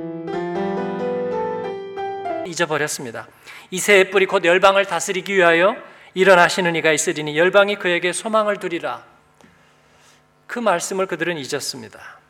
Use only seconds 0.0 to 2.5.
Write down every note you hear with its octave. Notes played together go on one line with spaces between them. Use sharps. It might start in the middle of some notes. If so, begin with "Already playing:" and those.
Already playing: E3 F3 E4
G4
F3 F4
G3 G4
B3 B4
B3 B4
A4 A5
G4 G5
G4 G5
F5
E4 E5